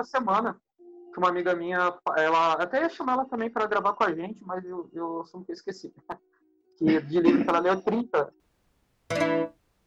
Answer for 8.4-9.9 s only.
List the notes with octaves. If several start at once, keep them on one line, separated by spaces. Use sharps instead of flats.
E3 D4 E4